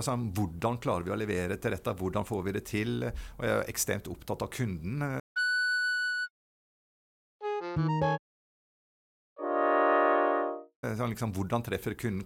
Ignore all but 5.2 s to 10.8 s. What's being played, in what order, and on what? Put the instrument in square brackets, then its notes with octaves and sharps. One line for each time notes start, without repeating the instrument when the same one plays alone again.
[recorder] F#6
[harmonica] G#4
F3
[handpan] D#3 [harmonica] E3
[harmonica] A#5
[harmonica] A4 G#5 [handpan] C#5
[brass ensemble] D4 F4 G4 A#4 C#5 D#5